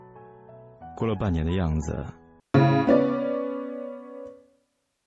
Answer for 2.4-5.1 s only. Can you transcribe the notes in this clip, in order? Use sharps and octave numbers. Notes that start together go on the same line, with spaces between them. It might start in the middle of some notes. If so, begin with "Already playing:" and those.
A2 C#3
B3 C#4 D5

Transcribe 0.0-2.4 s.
过了半年的样子，